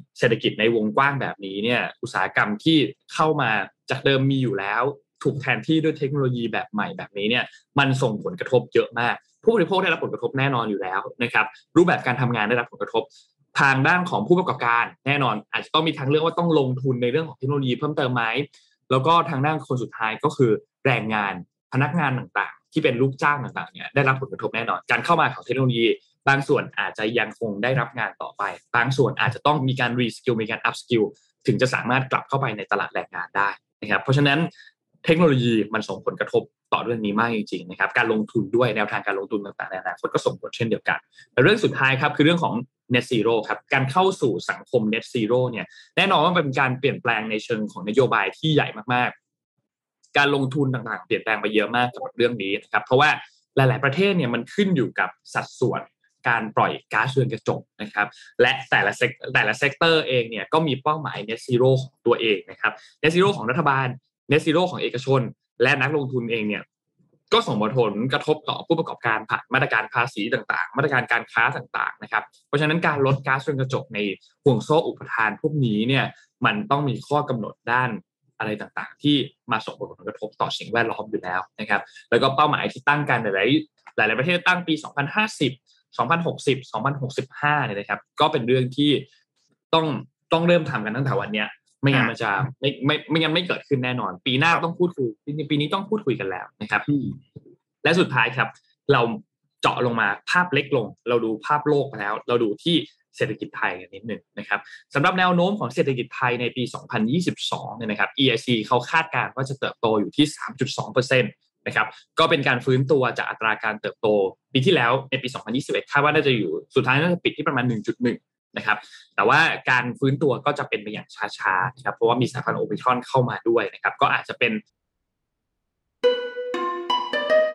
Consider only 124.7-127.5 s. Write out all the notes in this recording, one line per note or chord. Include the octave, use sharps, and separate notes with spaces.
B4
F4
B5
D5
D#5